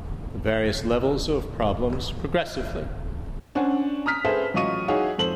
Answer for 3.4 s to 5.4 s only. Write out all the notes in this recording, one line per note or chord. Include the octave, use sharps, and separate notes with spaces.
C#4 D4 C5 F#5 G#5
A#5 D#6 F6 B6
G#4 A4 B4 C5 E5
A1 F#3 F4 D#5 C#6 D#7
D#4 E4 F#4 G#4 C#5 F5
F2 A4 C5 F#7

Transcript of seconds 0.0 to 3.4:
various levels of problems progressively.